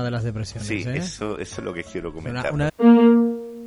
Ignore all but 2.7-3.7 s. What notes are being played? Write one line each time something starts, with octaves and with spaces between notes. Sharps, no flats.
A#3